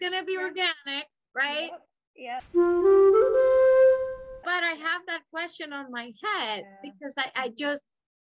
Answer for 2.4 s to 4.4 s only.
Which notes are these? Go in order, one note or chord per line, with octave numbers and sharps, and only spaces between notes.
F4
G4
A4
C5
C5